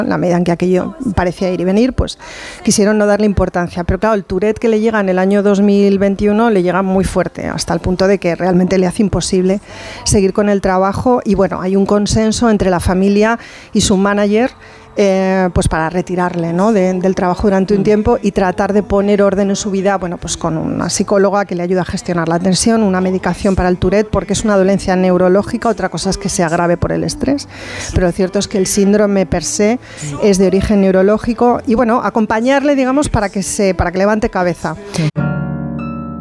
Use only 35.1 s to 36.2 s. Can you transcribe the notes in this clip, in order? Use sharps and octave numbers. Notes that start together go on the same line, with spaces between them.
D#2 D3 F#3 A#3 F6
E6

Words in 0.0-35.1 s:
En la medida en que aquello parecía ir y venir, pues quisieron no darle importancia. Pero claro, el Tourette que le llega en el año 2021 le llega muy fuerte, hasta el punto de que realmente le hace imposible seguir con el trabajo y bueno, hay un consenso entre la familia y su manager eh, pues para retirarle ¿no? del trabajo durante un mm. tiempo y tratar de poner orden en su vida, bueno, pues con una psicóloga que le ayude a gestionar la tensión, una medicación para el Tourette, porque es una dolencia neurológica, otra cosa es que se agrave por el estrés, pero lo cierto es que el síndrome per se es de origen neurológico y bueno, acompañarle, digamos, para que se, para que levante cabeza.